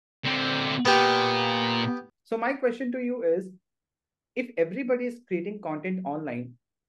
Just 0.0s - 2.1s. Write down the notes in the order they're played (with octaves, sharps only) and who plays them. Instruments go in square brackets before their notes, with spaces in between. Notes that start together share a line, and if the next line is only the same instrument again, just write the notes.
[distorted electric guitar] D3 C4
[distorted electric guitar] A#2 [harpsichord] B3 G4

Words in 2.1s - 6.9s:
So my question to you is if everybody is creating content online